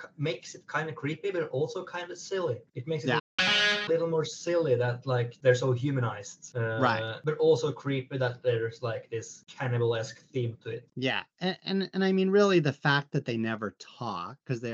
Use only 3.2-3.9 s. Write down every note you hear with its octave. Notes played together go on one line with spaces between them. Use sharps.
F#3
G#3